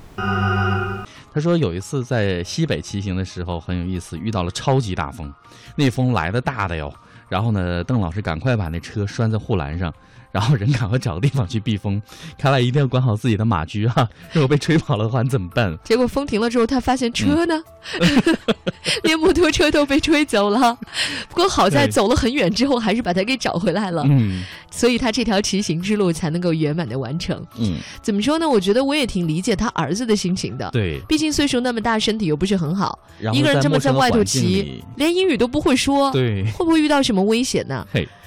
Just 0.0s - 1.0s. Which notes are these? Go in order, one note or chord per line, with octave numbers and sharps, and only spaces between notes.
G2 F#4 D#6 F6